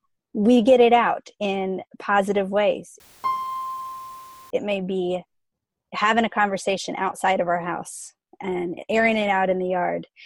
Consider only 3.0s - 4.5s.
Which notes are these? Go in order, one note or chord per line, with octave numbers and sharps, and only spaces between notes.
C6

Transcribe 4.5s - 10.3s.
It may be having a conversation outside of our house and airing it out in the yard.